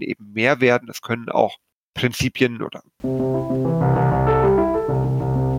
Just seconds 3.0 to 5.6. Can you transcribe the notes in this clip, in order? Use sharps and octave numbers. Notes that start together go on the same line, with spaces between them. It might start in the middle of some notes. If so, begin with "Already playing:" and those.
C3
C3
E4
C3
E3
C2
C2
C2
A4
G3
E4
A4
C2
C2
C2
C3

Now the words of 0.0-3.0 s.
eben mehr werden, es können auch Prinzipien oder